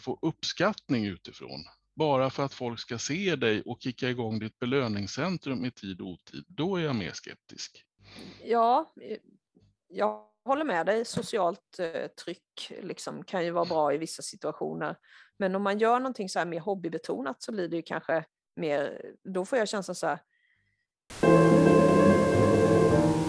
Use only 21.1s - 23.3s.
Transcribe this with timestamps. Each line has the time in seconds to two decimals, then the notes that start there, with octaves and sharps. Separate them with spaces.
21.23 E3 C5
21.34 C#5
21.44 C5
21.51 G2
21.56 C#5
21.66 C5
21.77 G2 C#5
21.88 C5
21.99 C#5
22.06 G2 C5
22.21 C#5
22.32 G#1 C5
22.42 C#5
22.53 C5
22.62 E3 C#5
22.75 C5
22.89 D#2 D5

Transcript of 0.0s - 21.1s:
få uppskattning utifrån, bara för att folk ska se dig och kicka igång ditt belöningscentrum i tid och otid, då är jag mer skeptisk. Ja, jag håller med dig. Socialt eh, tryck liksom, kan ju vara bra i vissa situationer. Men om man gör någonting så här mer hobbybetonat så blir det ju kanske mer, då får jag känslan så här,